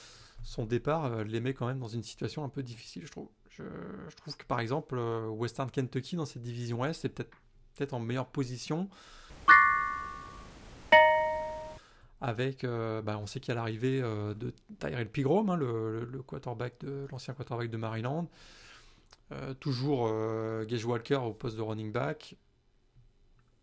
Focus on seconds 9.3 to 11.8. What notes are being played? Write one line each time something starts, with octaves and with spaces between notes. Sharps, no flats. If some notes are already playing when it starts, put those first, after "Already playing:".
C#6 D6 F#6 A6 A#6 C7
D#5 A#5 A#6 C#7 F#7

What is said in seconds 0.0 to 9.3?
son départ euh, les met quand même dans une situation un peu difficile, je trouve. Je, trouve que par exemple, euh, Western Kentucky dans cette division Est est peut-être peut en meilleure position